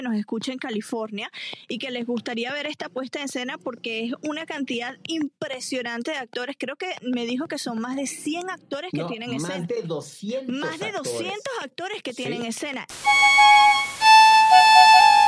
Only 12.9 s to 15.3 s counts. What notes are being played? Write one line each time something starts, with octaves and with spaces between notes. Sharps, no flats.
G#5 C#6
G#5
G#5
A5
F#5 A5
F#5
F#5
G#5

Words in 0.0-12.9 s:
nos escucha en California y que les gustaría ver esta puesta en escena porque es una cantidad impresionante de actores. Creo que me dijo que son más de 100 actores que tienen escena. Más de 200. Más de 200 actores, que tienen escena.